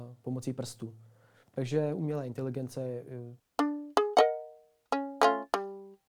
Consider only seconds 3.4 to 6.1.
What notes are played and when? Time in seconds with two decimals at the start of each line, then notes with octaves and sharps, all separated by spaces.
3.59 D4
3.97 G#4
4.17 A#4 D#5 F#5
4.92 C#4
5.21 A3 C#4 F4
5.54 G3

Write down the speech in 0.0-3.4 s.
pomocí prstů. Takže umělá inteligence, eh,